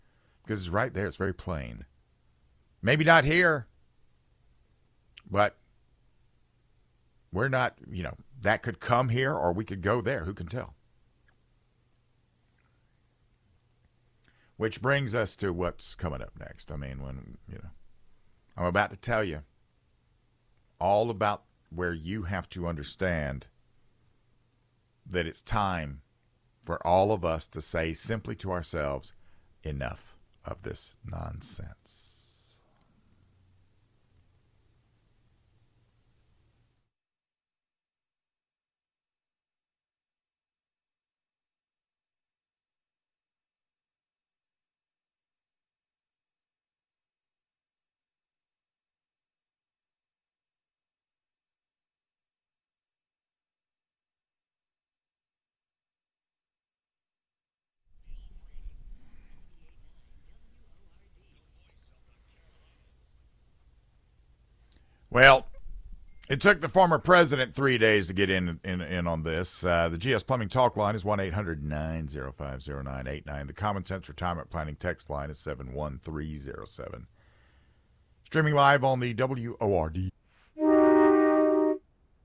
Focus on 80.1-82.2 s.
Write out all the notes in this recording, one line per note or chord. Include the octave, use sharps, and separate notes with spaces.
D#4 F#4 G4 D#5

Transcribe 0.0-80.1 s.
Because it's right there, it's very plain. Maybe not here, but we're not, you know, that could come here or we could go there. Who can tell? Which brings us to what's coming up next. I mean, when, you know, I'm about to tell you all about where you have to understand that it's time for all of us to say simply to ourselves, enough of this nonsense. Well, it took the former president three days to get in in, in on this. Uh, the GS Plumbing Talk line is 1 800 905 0989. The Common Sense Retirement Planning text line is 71307. Streaming live on the WORD